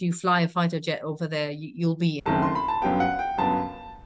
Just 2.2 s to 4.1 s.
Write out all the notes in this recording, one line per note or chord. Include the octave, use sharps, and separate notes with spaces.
F#1 F#2 D#3 A3 C4 A5
C6
B5
A5
G1 F#2 F#3 B3 G5
F#5
G5
G1 F#2 F#3 B3 A5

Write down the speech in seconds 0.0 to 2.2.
you fly a fighter jet over there, you, will be